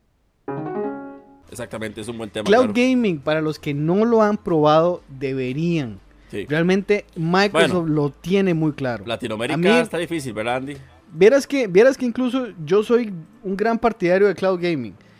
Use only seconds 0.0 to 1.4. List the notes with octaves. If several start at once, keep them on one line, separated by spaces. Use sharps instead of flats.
C#3
D#3
F#4
G#3
C#4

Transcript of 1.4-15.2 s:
exactamente, es un buen tema. Cloud gaming, para los que no lo han probado, deberían. Realmente Microsoft lo tiene muy claro. Latinoamérica está difícil, ¿verdad, Andy? Vieras que, vieras que incluso yo soy un gran partidario de cloud gaming.